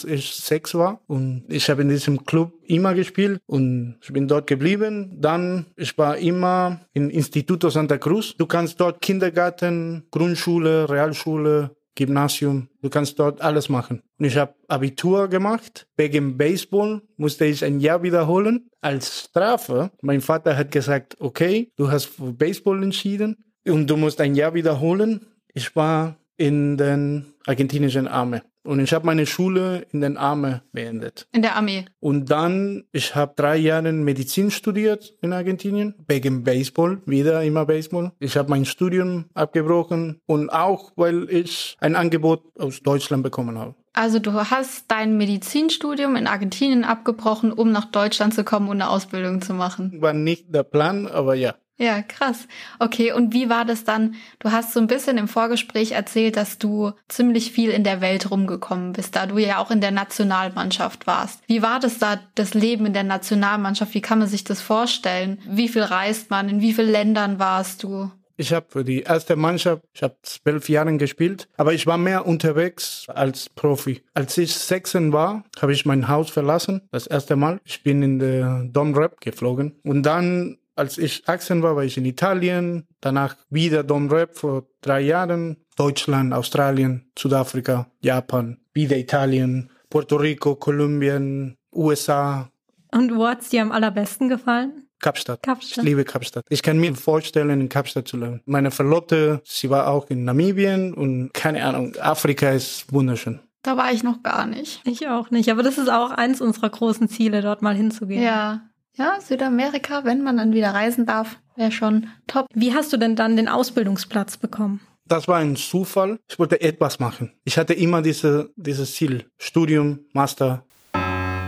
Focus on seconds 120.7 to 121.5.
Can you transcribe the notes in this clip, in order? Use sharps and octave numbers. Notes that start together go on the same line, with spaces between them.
F#2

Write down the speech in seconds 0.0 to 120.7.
ich sechs war. Und ich habe in diesem Club immer gespielt und ich bin dort geblieben. Dann, ich war immer im Instituto Santa Cruz. Du kannst dort Kindergarten, Grundschule, Realschule, Gymnasium. Du kannst dort alles machen. Und ich habe Abitur gemacht. Wegen Baseball musste ich ein Jahr wiederholen. Als Strafe, mein Vater hat gesagt, okay, du hast für Baseball entschieden und du musst ein Jahr wiederholen. Ich war in den argentinischen Arme. Und ich habe meine Schule in den Arme beendet. In der Armee. Und dann, ich habe drei Jahre Medizin studiert in Argentinien, wegen Baseball, wieder immer Baseball. Ich habe mein Studium abgebrochen und auch, weil ich ein Angebot aus Deutschland bekommen habe. Also du hast dein Medizinstudium in Argentinien abgebrochen, um nach Deutschland zu kommen und eine Ausbildung zu machen. War nicht der Plan, aber ja. Ja, krass. Okay, und wie war das dann? Du hast so ein bisschen im Vorgespräch erzählt, dass du ziemlich viel in der Welt rumgekommen bist, da du ja auch in der Nationalmannschaft warst. Wie war das da, das Leben in der Nationalmannschaft? Wie kann man sich das vorstellen? Wie viel reist man? In wie vielen Ländern warst du? Ich habe für die erste Mannschaft, ich habe zwölf Jahre gespielt, aber ich war mehr unterwegs als Profi. Als ich 16 war, habe ich mein Haus verlassen, das erste Mal. Ich bin in der Domrep geflogen und dann, als ich 18 war, war ich in Italien, danach wieder Domrep vor drei Jahren, Deutschland, Australien, Südafrika, Japan, wieder Italien, Puerto Rico, Kolumbien, USA, Und wo hat's dir am allerbesten gefallen? Kapstadt. Kapstadt. Ich liebe Kapstadt. Ich kann mir vorstellen, in Kapstadt zu leben. Meine Verlobte, sie war auch in Namibien und keine Ahnung, Afrika ist wunderschön. Da war ich noch gar nicht. Ich auch nicht, aber das ist auch eins unserer großen Ziele, dort mal hinzugehen. Ja. Ja, Südamerika, wenn man dann wieder reisen darf, wäre schon top. Wie hast du denn dann den Ausbildungsplatz bekommen? Das war ein Zufall. Ich wollte etwas machen. Ich hatte immer diese, dieses Ziel. Studium, Master,